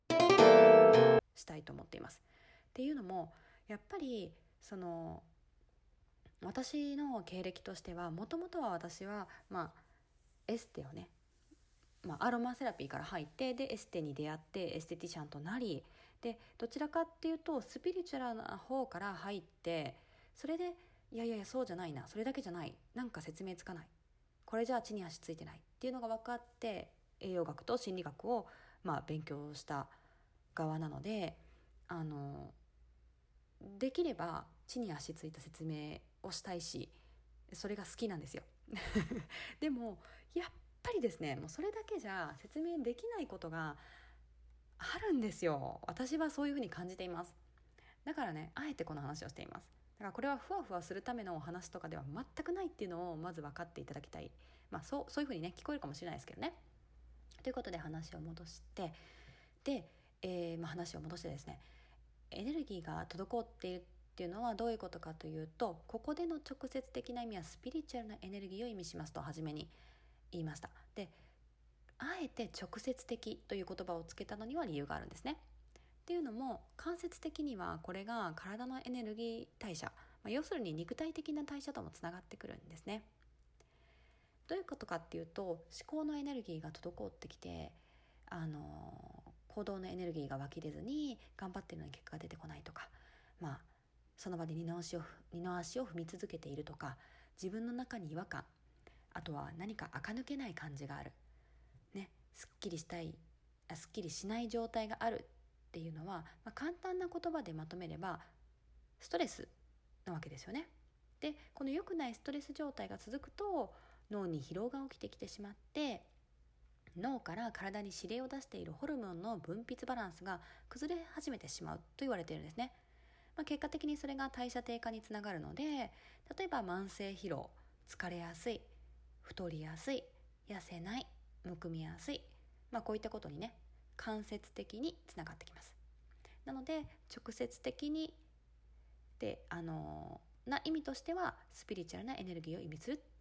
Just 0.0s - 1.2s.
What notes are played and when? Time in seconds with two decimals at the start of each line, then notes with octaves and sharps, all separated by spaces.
0.10 E4
0.20 F4
0.29 G4
0.38 E2 E3 G3 A#3 A4
0.93 C3 E3 A#3